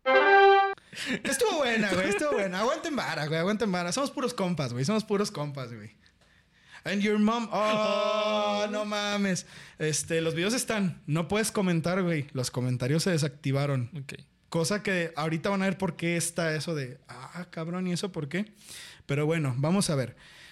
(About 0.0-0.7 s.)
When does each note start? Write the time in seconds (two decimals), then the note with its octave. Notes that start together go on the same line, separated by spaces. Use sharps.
0.06 C4
0.13 G4
0.19 D4
0.26 G4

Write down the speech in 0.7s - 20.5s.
Estuvo buena, güey. Estuvo buena. Aguanten vara, güey. Aguanten vara. Somos puros compas, güey. Somos puros compas, güey. And your mom. Oh, no mames. Este, los videos están. No puedes comentar, güey. Los comentarios se desactivaron. Ok. Cosa que ahorita van a ver por qué está eso de, ah, cabrón, ¿y eso por qué? Pero bueno, vamos a ver.